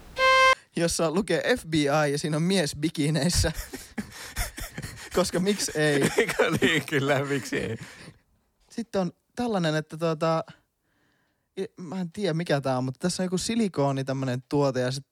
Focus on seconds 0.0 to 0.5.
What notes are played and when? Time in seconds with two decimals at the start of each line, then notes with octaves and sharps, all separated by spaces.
0.18 C5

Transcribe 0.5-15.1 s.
jossa lukee FBI ja siinä on mies bikineissä. Koska miksi ei? Niin, kyllä, miksi ei? Sitten on tällainen, että tuota, mä en tiedä mikä tää on, mutta tässä on joku silikooni tämmönen tuote ja sitten